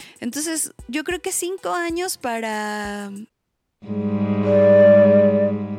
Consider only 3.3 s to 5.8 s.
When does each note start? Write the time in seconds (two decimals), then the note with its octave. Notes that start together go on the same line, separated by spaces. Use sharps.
3.87 G#2 G3 G#3
4.43 D5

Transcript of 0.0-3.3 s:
Entonces, yo creo que cinco años para,